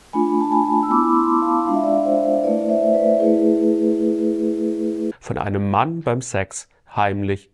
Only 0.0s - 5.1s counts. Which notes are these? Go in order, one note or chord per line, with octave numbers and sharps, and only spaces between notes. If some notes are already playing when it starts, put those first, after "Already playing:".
A3 D4 F4 G#5 B5
A5
G#5 B5
E6
B3 E4 B5 D6
A5 C6
F5 A5
G#3 D4 F4 F5
E5
D5 F5
C5 E5
A3 E4 B4 D5
C5 E5
B4 D5
A3 E4 G#4 B4